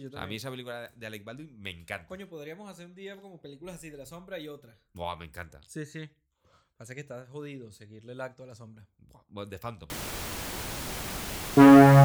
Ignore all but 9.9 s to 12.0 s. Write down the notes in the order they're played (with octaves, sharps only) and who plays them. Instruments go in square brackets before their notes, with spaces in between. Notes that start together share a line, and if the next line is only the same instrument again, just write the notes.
[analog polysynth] C#3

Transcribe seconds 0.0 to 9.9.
yo también. A mí esa película de Alec Baldwin me encanta. Coño, podríamos hacer un día como películas así de la sombra y otra. Buah, me encanta. Sí, sí. Pasa que está jodido seguirle el acto a la sombra. Buah, de Phantom,